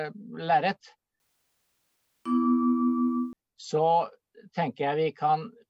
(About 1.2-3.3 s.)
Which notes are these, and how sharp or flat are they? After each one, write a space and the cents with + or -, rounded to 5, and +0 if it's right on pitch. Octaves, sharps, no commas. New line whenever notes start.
B3 +0 E4 +0 D6 -25